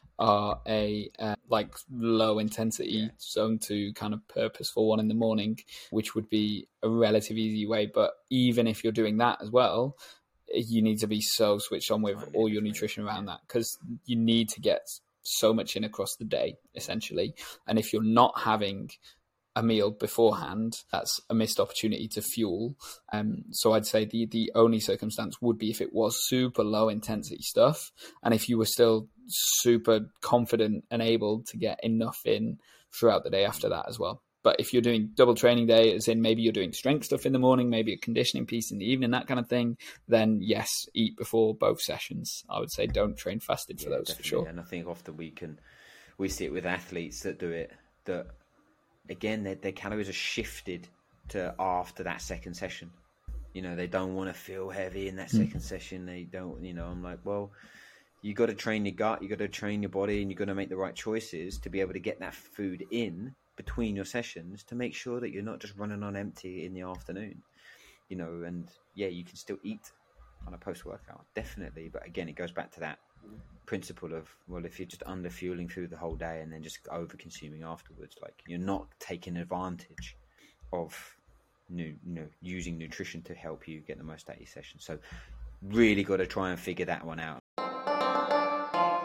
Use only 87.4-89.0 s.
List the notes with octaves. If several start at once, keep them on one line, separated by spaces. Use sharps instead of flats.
C4
D4
C4
D4
D4
F3 F4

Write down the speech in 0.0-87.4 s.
are a uh, like low intensity yeah. zone to kind of purposeful one in the morning, which would be a relative easy way. But even if you're doing that as well, you need to be so switched on with all your nutrition around that because you need to get so much in across the day essentially and if you're not having a meal beforehand that's a missed opportunity to fuel um, so i'd say the the only circumstance would be if it was super low intensity stuff and if you were still super confident and able to get enough in throughout the day after that as well but if you're doing double training day, as in maybe you're doing strength stuff in the morning, maybe a conditioning piece in the evening, that kind of thing, then yes, eat before both sessions. I would say don't train fasted for yeah, those definitely. for sure. And I think often we can we see it with athletes that do it that again their, their calories are shifted to after that second session. You know, they don't want to feel heavy in that mm. second session. They don't, you know, I'm like, well, you got to train your gut, you got to train your body, and you got to make the right choices to be able to get that food in between your sessions to make sure that you're not just running on empty in the afternoon. You know, and yeah, you can still eat on a post workout, definitely. But again, it goes back to that principle of well, if you're just under fueling through the whole day and then just over consuming afterwards, like you're not taking advantage of new, you know, using nutrition to help you get the most out of your session. So really got to try and figure that one out.